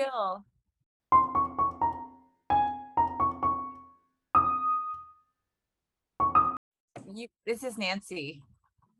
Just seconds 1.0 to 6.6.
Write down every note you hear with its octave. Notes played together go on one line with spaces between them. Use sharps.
C6
C#6
C#6
A#5
G#5
A#5
C#6
C#6
D#6
C#6
D#6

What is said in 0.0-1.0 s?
Jill,